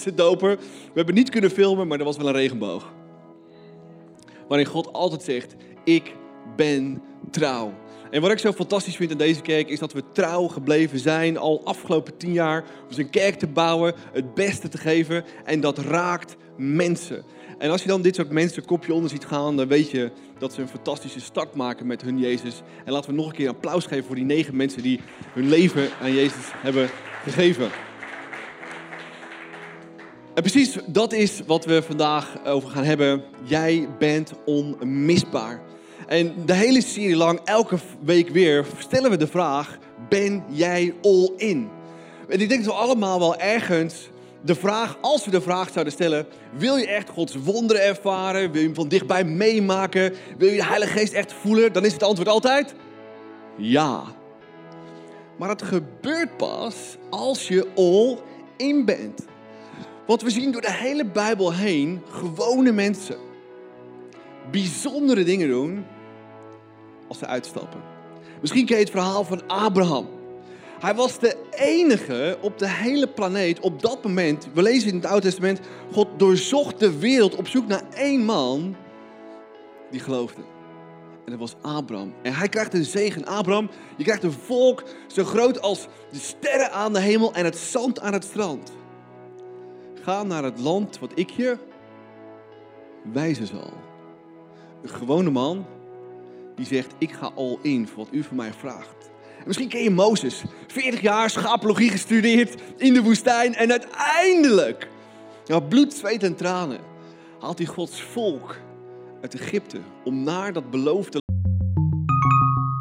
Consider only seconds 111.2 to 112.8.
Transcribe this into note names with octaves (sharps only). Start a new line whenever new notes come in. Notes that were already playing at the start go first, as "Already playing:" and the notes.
F#2
F#2
F#2
D#3
D#3
C3 D#6
C3 C#6
D#6
C3
C3